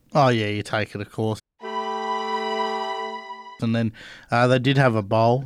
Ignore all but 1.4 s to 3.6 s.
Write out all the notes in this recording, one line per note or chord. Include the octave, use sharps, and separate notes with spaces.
A3 G4 B5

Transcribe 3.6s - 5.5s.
And then uh, they did have a bowl.